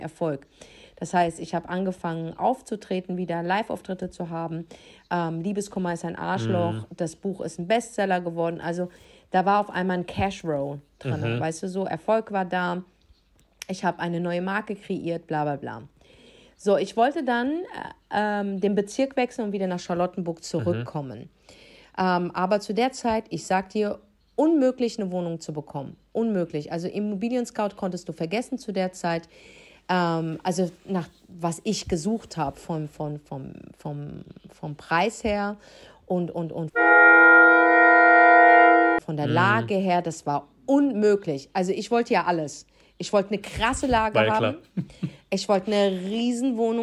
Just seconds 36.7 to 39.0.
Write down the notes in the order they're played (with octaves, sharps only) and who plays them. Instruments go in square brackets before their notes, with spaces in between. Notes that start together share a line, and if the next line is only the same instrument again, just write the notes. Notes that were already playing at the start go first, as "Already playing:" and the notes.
[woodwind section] E4 G#4 A#4 B4 F5